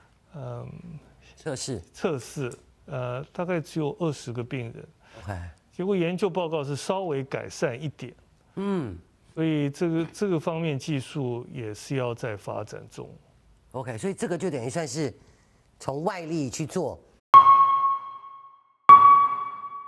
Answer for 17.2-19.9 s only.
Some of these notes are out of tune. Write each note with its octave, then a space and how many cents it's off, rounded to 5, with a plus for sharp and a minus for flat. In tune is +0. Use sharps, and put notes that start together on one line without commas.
C#6 -25
C#6 +35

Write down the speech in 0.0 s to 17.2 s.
嗯测试测试，呃大概只有二十个病人，OK，结果研究报告是稍微改善一点，嗯，所以这个这个方面技术也是要在发展中。OK，所以这个就等于算是 从外力去做